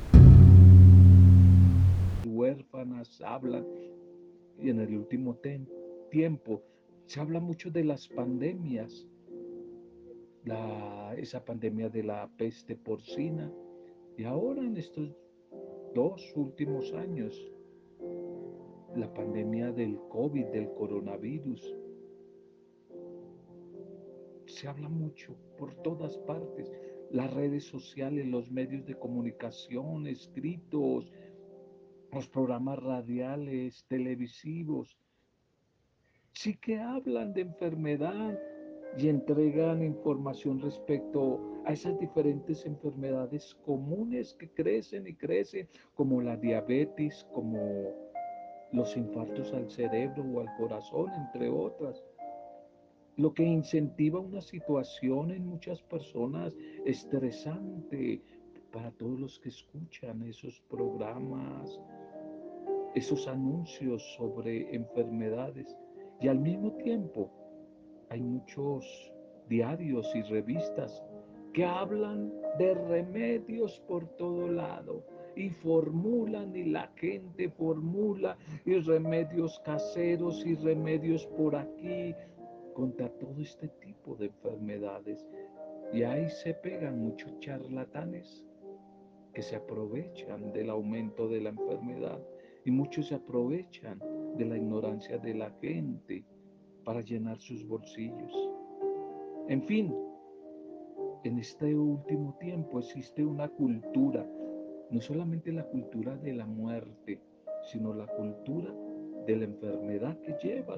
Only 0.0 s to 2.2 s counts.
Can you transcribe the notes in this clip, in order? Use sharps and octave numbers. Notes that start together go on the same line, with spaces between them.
F#2 C3